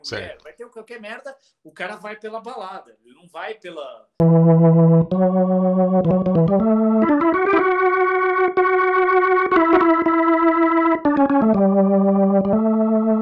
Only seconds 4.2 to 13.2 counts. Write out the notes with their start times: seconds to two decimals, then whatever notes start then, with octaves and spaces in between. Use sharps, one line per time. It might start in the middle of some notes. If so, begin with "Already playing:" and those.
Already playing: E3
5.12 F#3
6.05 E3
6.11 F#3
6.26 F#3
6.35 E3
6.48 G3
6.60 A3
7.02 E4
7.09 D4
7.21 E4
7.34 F#4
7.46 G4
7.53 E4
7.59 F#4
8.57 F#4
9.52 F#4
9.56 E4
9.73 F#4
9.81 E4
10.06 E4
11.05 D4
11.17 C#4
11.30 C#4
11.42 A3
11.54 G3
12.45 G3
12.53 A3